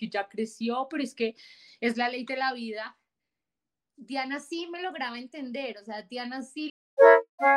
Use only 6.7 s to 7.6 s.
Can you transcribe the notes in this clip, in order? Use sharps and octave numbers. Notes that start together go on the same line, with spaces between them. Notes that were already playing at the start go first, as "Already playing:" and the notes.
E4 A#4 C#5
C#4 F5